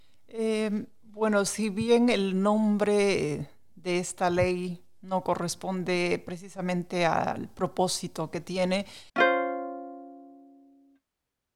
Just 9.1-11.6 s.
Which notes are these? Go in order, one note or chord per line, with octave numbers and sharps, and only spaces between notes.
C#4 F4 C5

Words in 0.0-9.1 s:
Em, bueno, si bien el nombre de esta ley no corresponde precisamente al propósito que tiene,